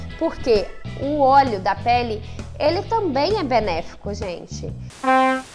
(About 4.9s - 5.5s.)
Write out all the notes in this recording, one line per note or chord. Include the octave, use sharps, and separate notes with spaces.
C4